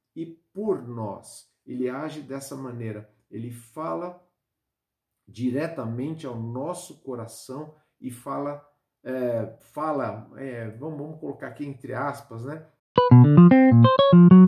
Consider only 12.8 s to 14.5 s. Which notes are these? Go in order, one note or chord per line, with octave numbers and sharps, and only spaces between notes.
B4
B2
D3
F3
C4
A#2
C5
C#5
F3
F#3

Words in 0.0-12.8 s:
e por nós. Ele age dessa maneira. Ele fala diretamente ao nosso coração e fala, é, fala, é, vamos, vamos colocar aqui entre aspas, né?